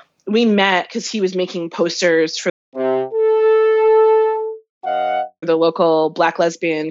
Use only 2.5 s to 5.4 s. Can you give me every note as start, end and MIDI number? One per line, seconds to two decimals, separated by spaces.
2.75 3.03 48
3.14 4.55 69
4.85 5.21 42
4.85 5.21 75
4.85 5.21 77
4.85 5.21 78